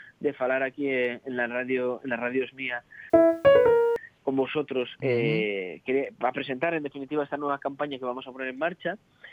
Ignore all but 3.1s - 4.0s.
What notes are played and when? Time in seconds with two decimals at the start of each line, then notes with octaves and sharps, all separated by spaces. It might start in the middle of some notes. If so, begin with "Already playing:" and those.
3.13 E4
3.45 C#5
3.55 B4
3.65 A#4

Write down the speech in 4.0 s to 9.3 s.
con vosotros, eh, que, a presentar en definitiva esta nueva campaña que vamos a poner en marcha,